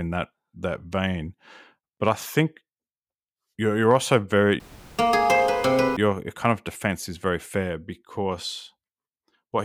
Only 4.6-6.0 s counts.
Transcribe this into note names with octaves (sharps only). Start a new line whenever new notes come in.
A#3
G#4
C5
B4
C3
B4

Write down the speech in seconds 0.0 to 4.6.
in that that vein. But I think you're you're also very